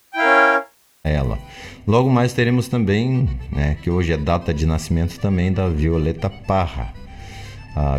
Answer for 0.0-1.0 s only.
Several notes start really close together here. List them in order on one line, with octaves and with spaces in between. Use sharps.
G5 E4 F5 A#4 C#4